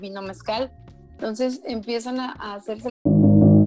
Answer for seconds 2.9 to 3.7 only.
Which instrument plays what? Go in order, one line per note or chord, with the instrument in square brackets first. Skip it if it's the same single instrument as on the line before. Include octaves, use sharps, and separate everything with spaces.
[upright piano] G#1
G#1
G#1